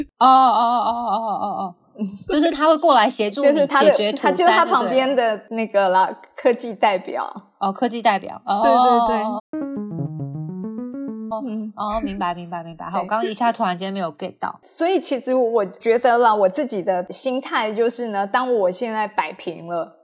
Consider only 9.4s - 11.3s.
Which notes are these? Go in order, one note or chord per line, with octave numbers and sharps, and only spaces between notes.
D#4
C#4
G#3
E3
C#3
D#3
C#3
D#3
F#3
A3
B3
C#4
A3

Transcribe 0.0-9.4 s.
哦哦哦哦哦哦哦。就是他会过来协助，就是他的，他就是他旁边的那个啦，科技代表。哦，科技代表，对对对，